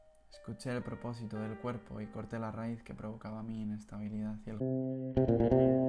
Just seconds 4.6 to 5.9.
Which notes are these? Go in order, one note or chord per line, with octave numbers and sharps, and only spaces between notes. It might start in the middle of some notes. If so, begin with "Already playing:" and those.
Already playing: C3
C3
A#2
A#2
C3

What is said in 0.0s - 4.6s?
Escuché el propósito del cuerpo y corté la raíz que provocaba mi inestabilidad y el